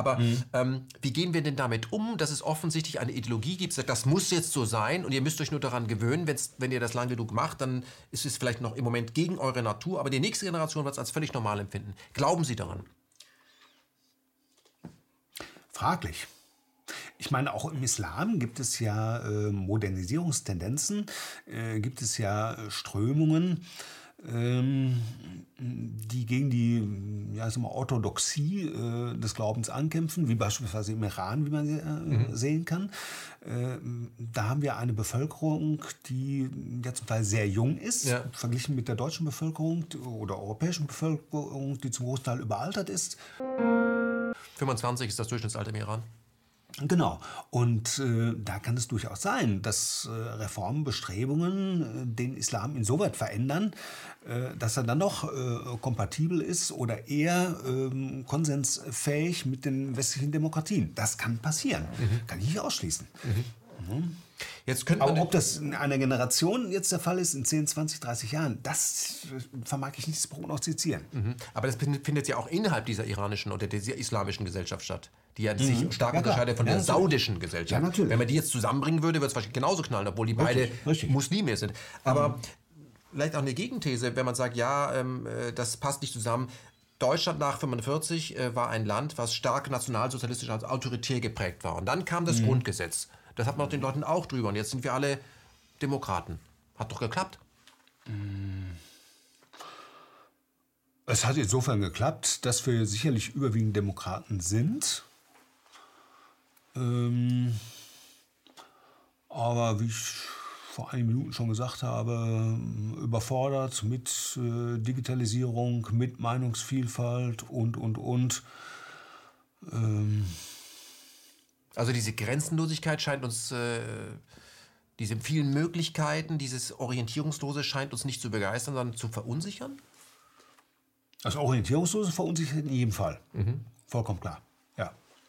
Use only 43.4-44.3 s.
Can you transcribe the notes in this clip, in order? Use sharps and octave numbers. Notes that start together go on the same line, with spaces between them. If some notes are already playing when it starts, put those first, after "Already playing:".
Already playing: C4
A#3